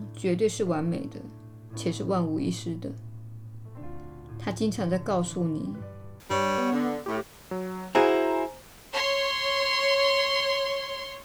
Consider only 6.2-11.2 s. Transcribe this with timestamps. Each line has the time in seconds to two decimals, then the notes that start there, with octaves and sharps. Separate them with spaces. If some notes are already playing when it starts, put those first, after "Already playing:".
6.30 G2 G3 C#5
6.58 B3
6.73 D3
7.06 A2 G4
7.51 F#3
7.95 E4 F#4 G#4 C5 G#5 A#5
8.93 C#5 C6